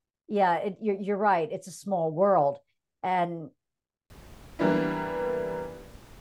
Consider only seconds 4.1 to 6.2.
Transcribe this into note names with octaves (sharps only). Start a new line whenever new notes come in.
E3 G3 A#3 B3 D4 E4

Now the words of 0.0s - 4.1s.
yeah, it, you're you're right. It's a small world, and